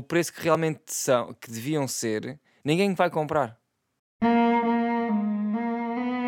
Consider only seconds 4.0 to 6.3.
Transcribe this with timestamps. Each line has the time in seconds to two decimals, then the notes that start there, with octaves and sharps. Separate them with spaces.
4.22 A#3
4.66 A#3
5.09 G#3
5.53 A#3
5.97 B3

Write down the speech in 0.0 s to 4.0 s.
o preço que realmente são, que deviam ser, ninguém vai comprar.